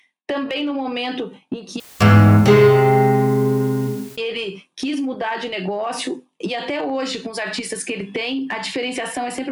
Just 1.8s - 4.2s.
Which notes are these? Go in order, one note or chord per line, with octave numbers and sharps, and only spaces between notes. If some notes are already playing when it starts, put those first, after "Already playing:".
E2 G#2
C3 G#3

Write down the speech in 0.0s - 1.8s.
também no momento em que